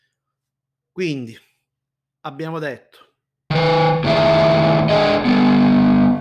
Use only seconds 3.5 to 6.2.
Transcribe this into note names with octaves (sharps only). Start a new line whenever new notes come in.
D#3 B4
A2 D#3 A#3 G#4 E5
D4 G#4 D#5
G3 B3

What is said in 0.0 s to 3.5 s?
Quindi abbiamo detto